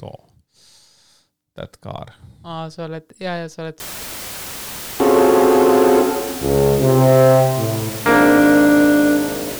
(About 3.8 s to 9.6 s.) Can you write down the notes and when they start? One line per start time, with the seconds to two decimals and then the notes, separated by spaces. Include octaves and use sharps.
5.00 C4 C#4 F4 F#4 G#4 A4
6.40 C#2
6.79 C3
7.58 A2
8.06 G#1 A#3 D4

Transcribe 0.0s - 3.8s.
oo, that car. aa, sa oled, ja, ja sa oled